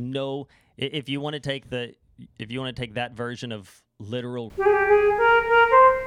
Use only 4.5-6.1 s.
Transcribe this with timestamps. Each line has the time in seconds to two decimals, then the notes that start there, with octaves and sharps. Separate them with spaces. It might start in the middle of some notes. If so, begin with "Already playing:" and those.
4.58 G4
4.66 G#4
4.73 G4
4.88 G#4
5.18 A#4
5.48 A#4
5.71 C5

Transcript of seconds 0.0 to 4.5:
no if you want to take the if you want to take that version of literal